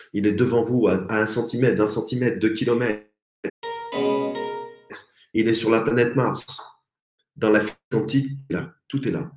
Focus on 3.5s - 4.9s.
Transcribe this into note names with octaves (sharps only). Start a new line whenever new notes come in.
A#4
B2 G#3 C#4 B4
A#4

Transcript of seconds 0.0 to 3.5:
Il est devant vous à, un centimètre, un centimètre, deux kilomètres.